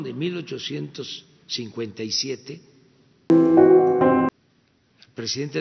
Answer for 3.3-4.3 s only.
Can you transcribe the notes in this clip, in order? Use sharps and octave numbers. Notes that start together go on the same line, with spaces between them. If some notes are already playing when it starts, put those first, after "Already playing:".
Already playing: E3 C4
F#4
C4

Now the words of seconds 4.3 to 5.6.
al presidente